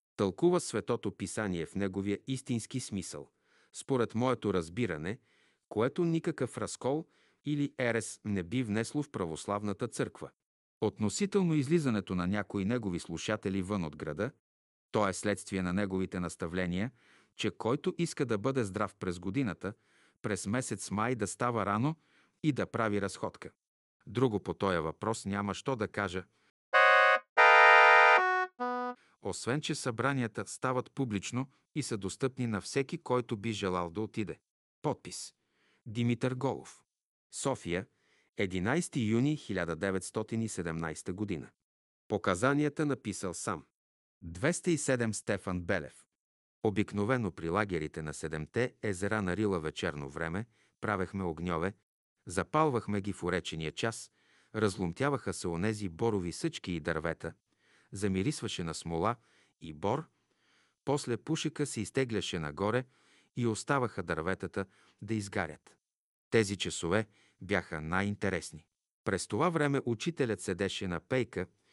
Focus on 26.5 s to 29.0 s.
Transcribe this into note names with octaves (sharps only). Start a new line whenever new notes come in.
C5 C#5 D#5 F#5
A4 B4 D#5 F5 G5 A#5
F#4
B3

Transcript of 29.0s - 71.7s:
освен че събранията стават публично и са достъпни на всеки, който би желал да отиде. Подпис Димитър Голов София, 11 юни 1917 година. Показанията написал сам. 207 Стефан Белев. Обикновено при лагерите на седемте езера на Рила вечерно време правехме огньове, запалвахме ги в уречения час, разломтяваха се онези борови съчки и дървета, замирисваше на смола и бор, после пушека се изтегляше нагоре и оставаха дърветата да изгарят. Тези часове бяха най-интересни. През това време учителят седеше на пейка